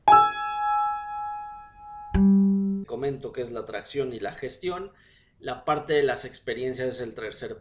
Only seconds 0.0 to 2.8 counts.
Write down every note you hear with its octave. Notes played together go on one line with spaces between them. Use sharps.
G#5 E6
G3